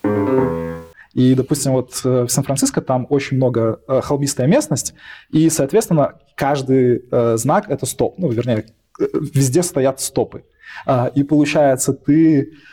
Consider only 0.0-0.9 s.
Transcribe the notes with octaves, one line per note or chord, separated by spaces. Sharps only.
G#2
G2
C3
E2